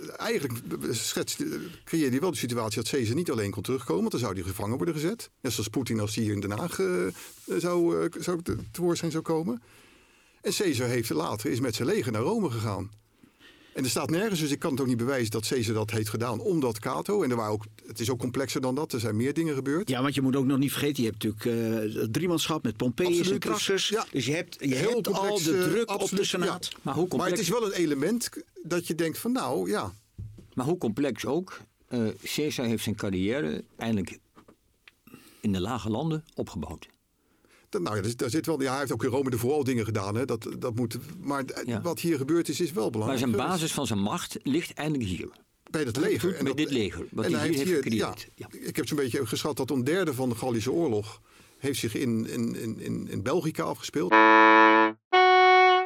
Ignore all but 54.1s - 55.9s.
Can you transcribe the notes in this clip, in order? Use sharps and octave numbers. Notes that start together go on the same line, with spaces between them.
A2
F#4